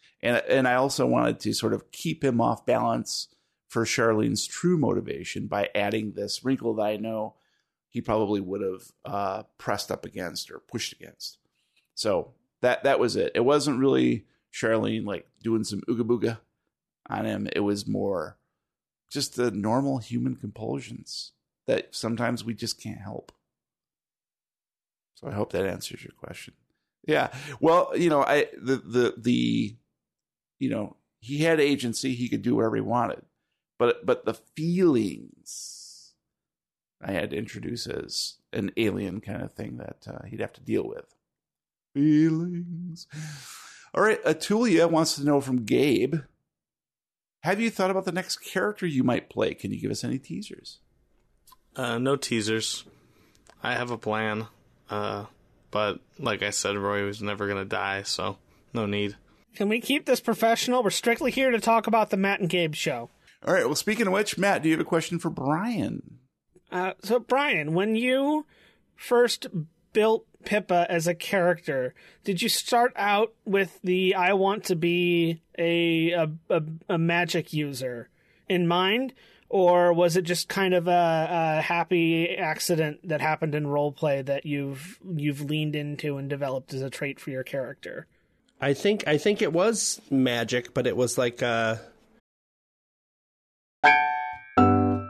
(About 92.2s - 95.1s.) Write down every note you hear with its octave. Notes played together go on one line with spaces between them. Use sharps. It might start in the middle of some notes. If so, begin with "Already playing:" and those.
F#5 A5 G6 G#6 C#7 D7
G2 B3 F#5 E6